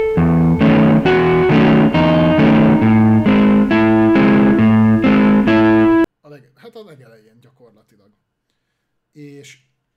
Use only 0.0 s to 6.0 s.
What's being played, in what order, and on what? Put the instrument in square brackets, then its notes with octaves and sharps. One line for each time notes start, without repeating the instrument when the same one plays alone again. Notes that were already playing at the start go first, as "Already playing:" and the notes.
Already playing: [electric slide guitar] A4
E2
D#3 A3 C#4
E2 F#4
D#3 A3 C#4
E2 D#4
D#3 A3 C#4
A2
G#3 C4
A2 E4
G#3 C4
A2
G#3 C4
A2 E4